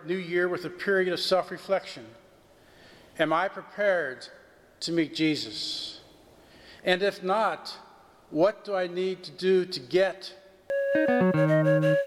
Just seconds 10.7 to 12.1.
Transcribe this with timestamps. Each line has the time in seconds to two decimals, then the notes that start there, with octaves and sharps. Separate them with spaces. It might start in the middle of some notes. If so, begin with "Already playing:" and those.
Already playing: C#5
10.95 D#4
11.08 B3
11.21 F#3
11.34 D#3 C#5
11.48 D#5
11.64 C#5
11.82 C#5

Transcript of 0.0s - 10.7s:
new year with a period of self reflection. Am I prepared to meet Jesus? And if not, what do I need to do to get